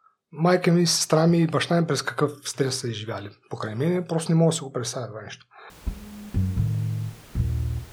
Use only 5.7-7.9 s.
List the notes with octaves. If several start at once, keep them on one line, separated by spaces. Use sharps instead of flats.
G#3
F#2 G#3
A2 D#3
A#1 D#2